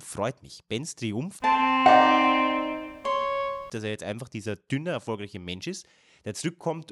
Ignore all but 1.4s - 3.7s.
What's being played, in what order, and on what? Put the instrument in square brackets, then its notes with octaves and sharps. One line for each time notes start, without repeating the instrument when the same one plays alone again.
[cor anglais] C4 [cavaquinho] A5
[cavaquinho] D#4 D5 [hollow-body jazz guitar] F#5
[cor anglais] C#5 [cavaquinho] C6